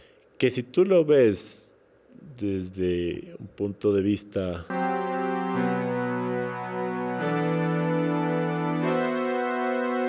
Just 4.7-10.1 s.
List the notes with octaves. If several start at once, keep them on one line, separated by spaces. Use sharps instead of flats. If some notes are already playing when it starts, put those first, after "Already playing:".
Already playing: F#3 C4 G4 C5
B2 F#3 B3
E3 B3 D4 A4 D5
B3 F#4 C5 E5